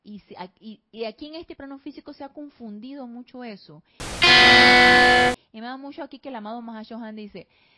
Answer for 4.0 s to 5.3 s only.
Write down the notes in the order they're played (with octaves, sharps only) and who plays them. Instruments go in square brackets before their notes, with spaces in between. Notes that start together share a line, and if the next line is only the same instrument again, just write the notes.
[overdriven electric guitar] B3 F4